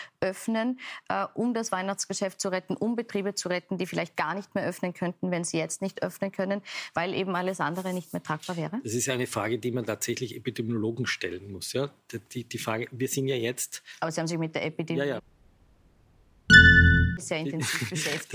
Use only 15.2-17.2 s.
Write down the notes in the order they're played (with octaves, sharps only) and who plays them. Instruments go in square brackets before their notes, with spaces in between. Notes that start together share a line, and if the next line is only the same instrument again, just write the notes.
[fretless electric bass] E1 F2 A3 [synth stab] F#6 A6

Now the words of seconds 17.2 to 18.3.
sehr intensiv beschäftigt.